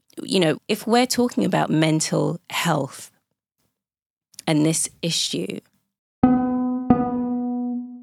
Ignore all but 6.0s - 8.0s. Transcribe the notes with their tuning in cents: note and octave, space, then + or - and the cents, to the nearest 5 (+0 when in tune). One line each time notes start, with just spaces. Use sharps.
B3 +30
B3 -15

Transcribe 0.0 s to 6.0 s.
you know, if we're talking about mental health and this issue